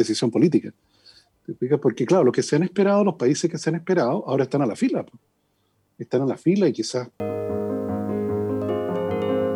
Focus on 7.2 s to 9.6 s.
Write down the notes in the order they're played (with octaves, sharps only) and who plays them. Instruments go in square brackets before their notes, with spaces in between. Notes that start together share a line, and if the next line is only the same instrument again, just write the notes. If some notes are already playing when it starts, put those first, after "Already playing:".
Already playing: [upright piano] G#2 [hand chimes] A#4 D#5
[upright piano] G#3
G#2
C4
G#2
G#3
G#2
C4
[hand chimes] D#5
[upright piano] F4 [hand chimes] G#4 C5
[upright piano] F3
[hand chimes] G#4 C5
[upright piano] G#2 [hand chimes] A#4
[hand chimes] G#4 C5
[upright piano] C4